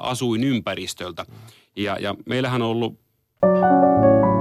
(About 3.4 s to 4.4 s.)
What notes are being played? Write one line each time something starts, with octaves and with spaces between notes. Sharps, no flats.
F#3 D5
F#5
C#4
D5
A1
C#5
F#3 B5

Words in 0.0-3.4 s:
asuinympäristöltä. Ja, ja meillähän on ollut